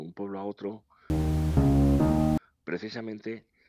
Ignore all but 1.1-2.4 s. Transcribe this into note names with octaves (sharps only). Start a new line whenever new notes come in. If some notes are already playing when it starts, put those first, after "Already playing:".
Already playing: D#2 D#3
C#2 C#3
D#2 D#3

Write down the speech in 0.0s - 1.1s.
un pueblo a otro,